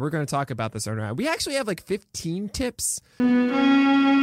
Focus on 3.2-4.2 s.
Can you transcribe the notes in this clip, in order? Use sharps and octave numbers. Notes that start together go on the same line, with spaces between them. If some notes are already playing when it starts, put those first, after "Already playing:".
Already playing: B3
C#4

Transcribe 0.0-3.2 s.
We're going to talk about this around. We actually have like 15 tips.